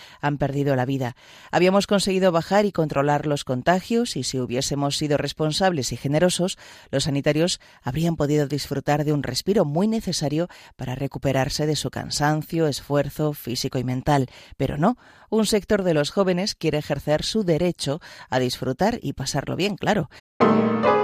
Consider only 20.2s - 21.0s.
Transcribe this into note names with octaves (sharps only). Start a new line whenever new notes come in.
A#1 D#3 G3 A3 C6
G#4 B4 C5 D5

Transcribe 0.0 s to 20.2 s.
han perdido la vida. Habíamos conseguido bajar y controlar los contagios y si hubiésemos sido responsables y generosos, los sanitarios habrían podido disfrutar de un respiro muy necesario para recuperarse de su cansancio, esfuerzo físico y mental. Pero no, un sector de los jóvenes quiere ejercer su derecho a disfrutar y pasarlo bien, claro.